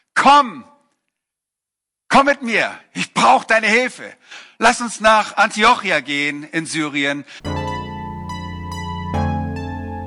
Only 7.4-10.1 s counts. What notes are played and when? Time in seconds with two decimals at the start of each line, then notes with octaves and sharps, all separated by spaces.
7.45 F2 D3 F3 G#3 B5
7.56 A5
7.67 B5
8.29 B5
8.72 B5
9.14 F2 D3 A3 C4 G#5
9.56 A5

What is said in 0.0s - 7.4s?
komm, komm mit mir, ich brauche deine Hilfe. Lass uns nach Antiochia gehen in Syrien.